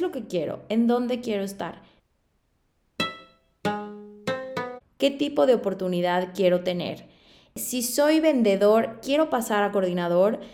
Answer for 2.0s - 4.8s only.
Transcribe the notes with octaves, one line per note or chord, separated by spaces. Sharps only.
E5
G#3
C4
B3